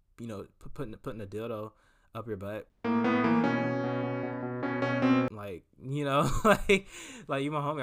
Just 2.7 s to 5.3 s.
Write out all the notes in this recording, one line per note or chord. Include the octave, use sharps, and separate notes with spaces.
A2 A#3
A2 B3
E3 A#3
B2 C#4
B2
B2
B2
B2
B2
B2 C#4
B2 C#4
B2 C4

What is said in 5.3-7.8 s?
Like you know like like you my homie.